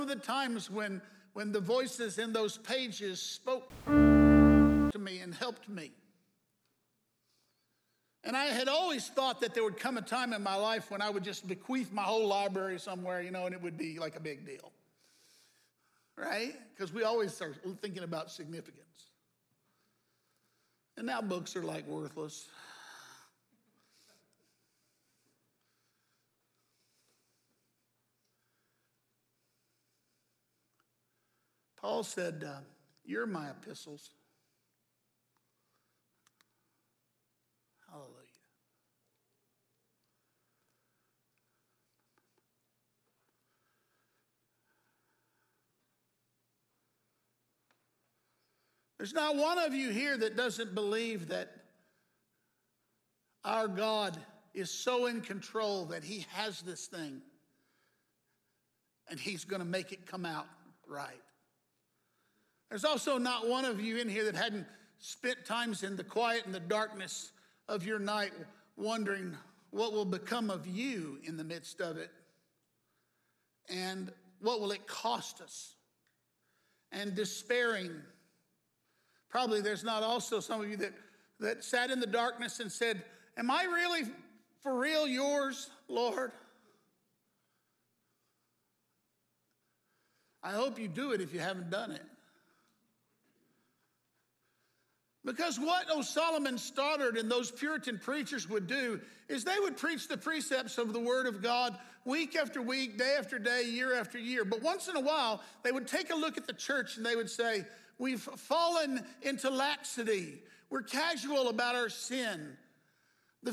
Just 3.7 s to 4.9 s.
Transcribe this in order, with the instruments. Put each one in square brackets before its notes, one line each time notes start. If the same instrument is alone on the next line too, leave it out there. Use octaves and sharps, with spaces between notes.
[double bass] D2 D4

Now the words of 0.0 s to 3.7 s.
of the times when, when the voices in those pages spoke